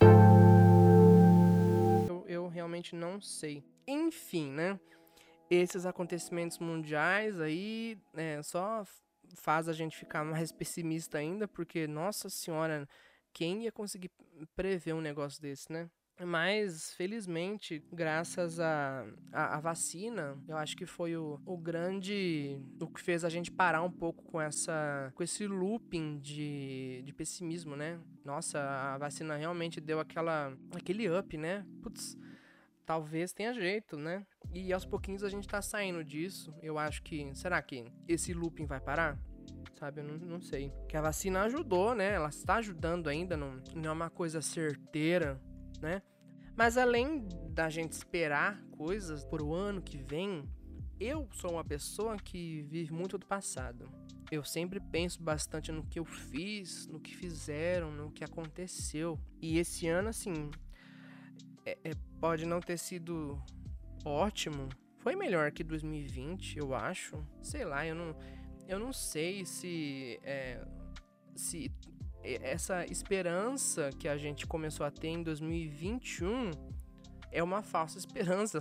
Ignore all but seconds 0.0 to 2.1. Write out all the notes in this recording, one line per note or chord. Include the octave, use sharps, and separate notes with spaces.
G#2 F3 A4 G5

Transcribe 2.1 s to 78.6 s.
eu, eu realmente não sei. Enfim, né? Esses acontecimentos mundiais aí é, só faz a gente ficar mais pessimista ainda, porque, nossa senhora, quem ia conseguir prever um negócio desse, né? Mas, felizmente, graças à a, a, a, vacina, eu acho que foi o, o grande. o que fez a gente parar um pouco com essa. com esse looping de, de pessimismo, né? Nossa, a vacina realmente deu aquela. aquele up, né? Putz, talvez tenha jeito, né? E aos pouquinhos a gente tá saindo disso. Eu acho que. Será que esse looping vai parar? sabe? Eu não, não, sei. Que a vacina ajudou, né? Ela está ajudando ainda, não, não é uma coisa certeira, né? Mas além da gente esperar coisas por o ano que vem, eu sou uma pessoa que vive muito do passado. Eu sempre penso bastante no que eu fiz, no que fizeram, no que aconteceu. E esse ano, assim, é, é, pode não ter sido ótimo. Foi melhor que 2020, eu acho. Sei lá, eu não, eu não sei se, é, se essa esperança que a gente começou a ter em 2021 é uma falsa esperança,